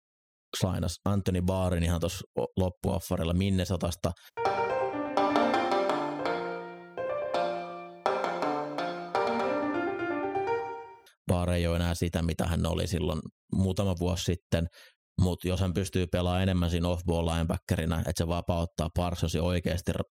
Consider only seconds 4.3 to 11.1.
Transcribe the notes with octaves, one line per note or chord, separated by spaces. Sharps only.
A#4
G3 G4
A#4
C5
G4
D4
C4
G3 D4
D4
A#3
C4
C4 F4
G3
D3
C5
F3 A#4
C5
D5
C5
F3 D5
G3 C5
F3
D3
F3
G3 A#4
G4
A#3
A#4
G3 C4
D4
D4
F4
G4
F4
D4
G4
G4
A#4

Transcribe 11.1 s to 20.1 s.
Baar ei ole enää sitä, mitä hän oli silloin muutama vuosi sitten, mutta jos hän pystyy pelaamaan enemmän siinä off-ball linebackerina, että se vapauttaa Parsonsi oikeasti